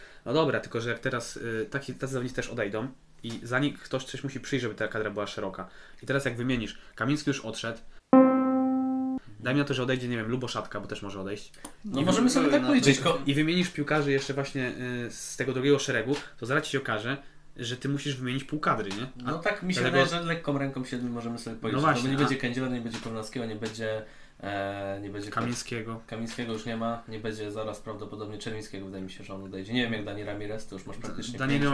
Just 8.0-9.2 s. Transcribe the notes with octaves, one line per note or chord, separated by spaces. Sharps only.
C4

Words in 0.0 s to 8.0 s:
No dobra, tylko że jak teraz y, taki, tacy zawodnicy też odejdą i za nich ktoś coś musi przyjść, żeby ta kadra była szeroka. I teraz jak wymienisz, Kamiński już odszedł,